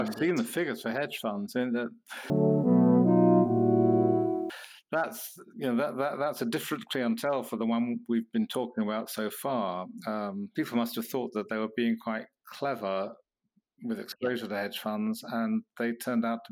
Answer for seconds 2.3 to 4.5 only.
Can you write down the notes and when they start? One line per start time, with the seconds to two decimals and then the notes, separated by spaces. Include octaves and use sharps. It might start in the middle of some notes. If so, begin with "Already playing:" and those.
Already playing: D3 F#3 A3
2.64 B2 F#3 A3 B3
3.04 D#4 F4
3.45 A#2 G3 E4 F#4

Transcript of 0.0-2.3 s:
I've seen the figures for hedge funds, and that